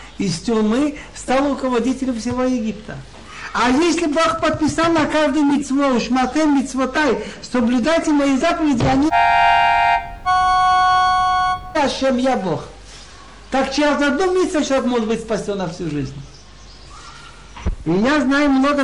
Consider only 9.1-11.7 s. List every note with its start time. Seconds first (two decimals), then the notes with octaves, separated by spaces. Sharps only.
9.11 F5 G5 G#5 A#5
10.26 F#5 C#6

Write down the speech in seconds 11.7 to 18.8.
Ашем, я Бог. Так через одну митцву человек может быть спасен на всю жизнь. И я знаю много